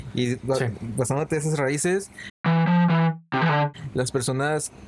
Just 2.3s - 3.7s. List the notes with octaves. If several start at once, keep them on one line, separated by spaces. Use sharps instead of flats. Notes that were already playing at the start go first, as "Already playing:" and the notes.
E3
F3
E3
C3
E3
D3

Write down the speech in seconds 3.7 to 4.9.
las personas